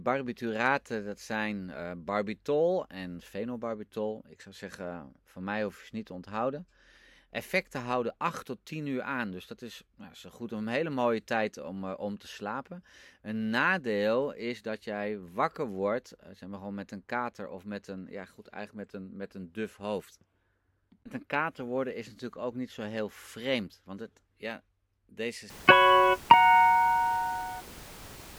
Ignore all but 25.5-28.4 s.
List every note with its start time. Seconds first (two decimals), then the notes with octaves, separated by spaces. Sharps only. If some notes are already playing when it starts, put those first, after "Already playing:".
25.69 F#4 C#5 B5 C#6
26.31 F#5 A#5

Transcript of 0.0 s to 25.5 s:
barbituraten, dat zijn uh, barbitol en fenobarbitol. Ik zou zeggen, van mij hoef je ze niet te onthouden. Effecten houden 8 tot 10 uur aan, dus dat is, nou, zo goed om een hele mooie tijd om, uh, om te slapen. Een nadeel is dat jij wakker wordt, uh, zeg maar gewoon met een kater of met een, ja goed, eigenlijk met een, met een duf hoofd. Met een kater worden is natuurlijk ook niet zo heel vreemd. Want het, ja, deze